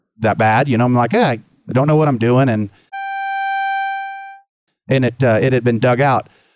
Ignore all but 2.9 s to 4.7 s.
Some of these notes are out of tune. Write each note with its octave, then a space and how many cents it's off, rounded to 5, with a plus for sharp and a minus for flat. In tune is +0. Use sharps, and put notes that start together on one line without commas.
G5 +0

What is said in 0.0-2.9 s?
that bad. You know, I'm like, hey, I don't know what I'm doing, and